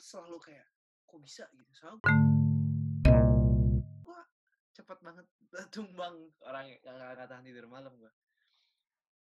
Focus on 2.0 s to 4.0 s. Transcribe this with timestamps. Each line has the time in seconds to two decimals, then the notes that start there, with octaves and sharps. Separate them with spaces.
2.04 G#2 D3 A3
3.05 C2 A#2 D#5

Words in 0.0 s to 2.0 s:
tuh selalu kayak, kok bisa gitu? Soalnya